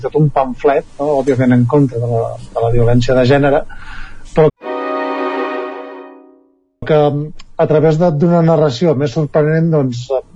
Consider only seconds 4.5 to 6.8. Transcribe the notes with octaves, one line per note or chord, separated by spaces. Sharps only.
C#4 D#4 F#4 G4 B4 D#5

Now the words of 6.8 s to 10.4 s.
que a través d'una narració més sorprenent doncs